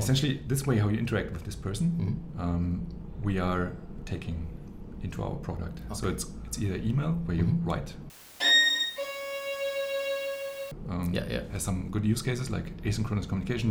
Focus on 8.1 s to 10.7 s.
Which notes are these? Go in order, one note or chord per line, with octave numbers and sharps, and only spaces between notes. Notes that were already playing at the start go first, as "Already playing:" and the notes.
A#6
C#5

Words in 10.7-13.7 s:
Um, Yeah, yeah. Has some good use cases like asynchronous communication.